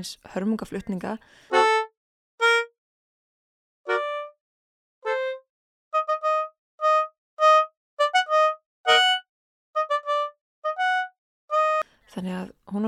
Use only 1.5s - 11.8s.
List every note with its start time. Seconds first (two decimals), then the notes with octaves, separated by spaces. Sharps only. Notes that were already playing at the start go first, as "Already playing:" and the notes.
1.52 C4 F#4 A4
2.42 A#4
3.88 F#4 A#4 D5
5.05 A4 C5
5.94 D#5
6.08 D#5
6.23 D#5
6.82 D#5
7.41 D#5
8.00 D5
8.15 F#5
8.29 D#5
8.87 A#4 D#5 F#5
9.76 D#5
9.90 D5
10.06 D5
10.64 D#5
10.78 F#5
11.52 D#5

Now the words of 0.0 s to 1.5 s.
eins hörmungaflutninga